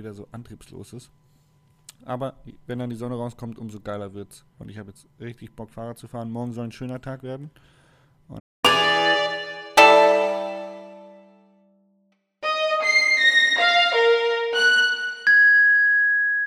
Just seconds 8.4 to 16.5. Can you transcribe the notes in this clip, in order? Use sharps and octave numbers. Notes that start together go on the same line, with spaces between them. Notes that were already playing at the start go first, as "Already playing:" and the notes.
E3 G#4 D5 D6 F7
G3 E4 A4 D5
D#5
C7
A#6
F5
A#4
F#6
G#6